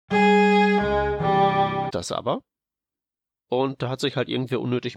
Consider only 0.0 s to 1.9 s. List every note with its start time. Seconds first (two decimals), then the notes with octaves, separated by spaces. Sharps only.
0.11 G3 G#4
0.81 C#2 G#3
1.20 C2 E3 G3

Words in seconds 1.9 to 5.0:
das aber. Und da hat sich halt irgendwer unnötig